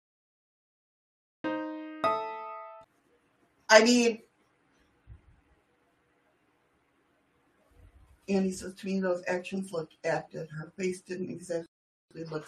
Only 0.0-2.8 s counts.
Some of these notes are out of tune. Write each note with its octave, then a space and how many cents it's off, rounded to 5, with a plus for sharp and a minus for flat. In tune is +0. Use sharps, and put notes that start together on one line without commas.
D#4 +0 C5 +0
A4 +0 E5 +0 D#6 +0